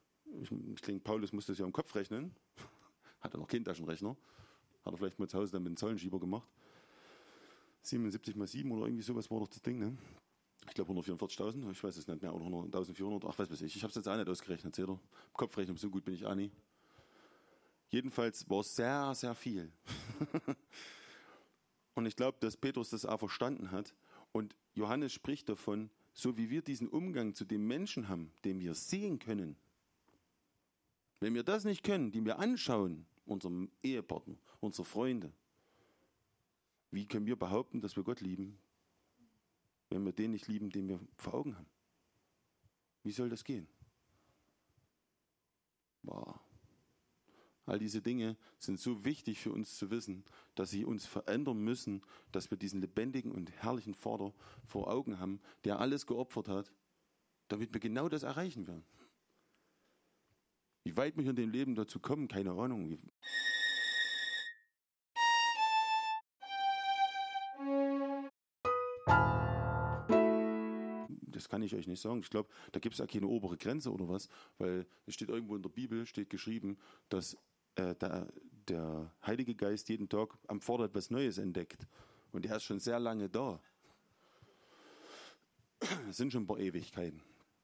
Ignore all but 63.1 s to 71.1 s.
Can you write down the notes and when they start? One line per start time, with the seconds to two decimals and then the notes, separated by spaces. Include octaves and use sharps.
63.27 A6 A#6
65.18 A#5
65.58 A5
66.45 G5
67.57 C#4
68.65 B4 D#6
69.07 D#1 G#1 G#5 A5 B5 F6
70.09 A3 E4 F#4 E5